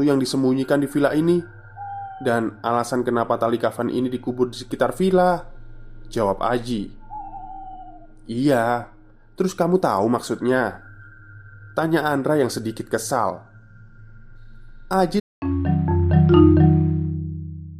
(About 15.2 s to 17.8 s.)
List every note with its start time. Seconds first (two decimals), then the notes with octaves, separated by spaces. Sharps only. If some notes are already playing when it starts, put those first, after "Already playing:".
15.42 F2 C#4
15.65 D#3 F#3
15.88 F2
16.11 D#3 F#3
16.29 F4
16.34 F2 D#4
16.57 D#3 F#3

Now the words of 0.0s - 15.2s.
yang disembunyikan di villa ini." Dan alasan kenapa tali kafan ini dikubur di sekitar villa? Jawab Aji. Iya Terus kamu tahu maksudnya? Tanya Andra yang sedikit kesal. Aji